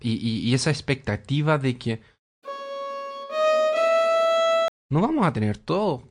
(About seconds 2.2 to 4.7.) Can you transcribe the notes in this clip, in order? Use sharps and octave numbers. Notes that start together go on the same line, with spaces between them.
C#5
D#5
E5